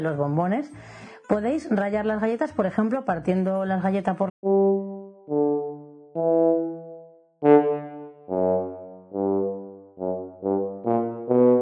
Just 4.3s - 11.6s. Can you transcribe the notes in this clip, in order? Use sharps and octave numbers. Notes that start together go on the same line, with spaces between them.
G3
D3
E3
D3
F#2
G2
F#2
G2
A#2
B2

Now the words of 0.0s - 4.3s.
los bombones, podéis rayar las galletas, por ejemplo, partiendo las galletas por